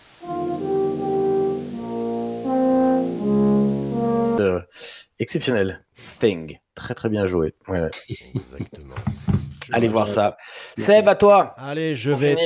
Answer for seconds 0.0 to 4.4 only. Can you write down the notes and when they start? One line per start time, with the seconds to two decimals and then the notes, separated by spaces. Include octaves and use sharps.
0.22 G1 F2 D#3 F4
0.59 G4
0.97 G4
1.71 A#1 A#2 A#3
2.44 C4
3.18 C#2 C#3 G#3
3.92 A#3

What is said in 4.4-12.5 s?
euh, exceptionnel. Thing. Très très bien joué. Ouais, ouais. Exactement. Allez voir ça. Seb, à toi. Allez, je vais finir.